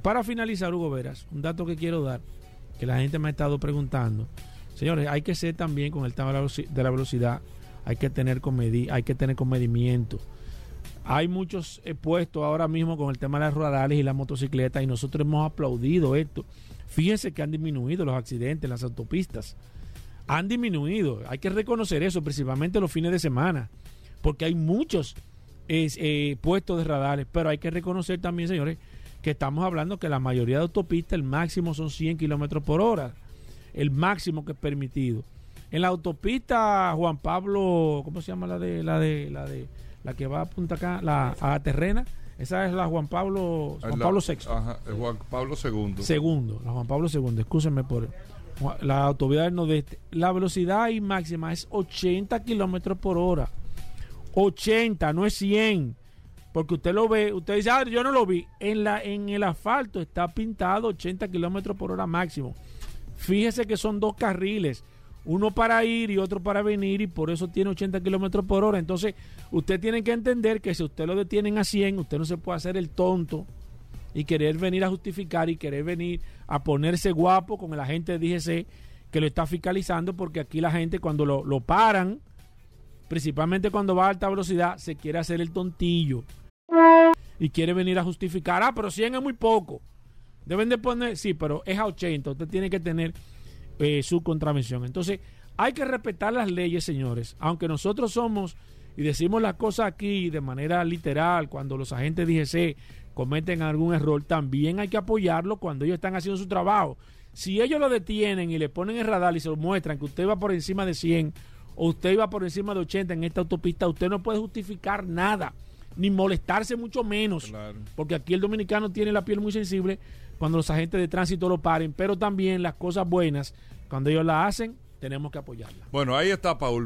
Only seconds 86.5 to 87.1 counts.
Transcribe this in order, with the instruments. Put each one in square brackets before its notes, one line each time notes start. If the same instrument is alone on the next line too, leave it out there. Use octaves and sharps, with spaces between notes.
[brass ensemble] E4